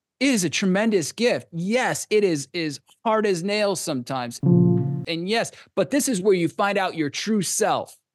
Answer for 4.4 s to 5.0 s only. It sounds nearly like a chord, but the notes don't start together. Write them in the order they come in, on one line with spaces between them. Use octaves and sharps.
C#3 F3 A#2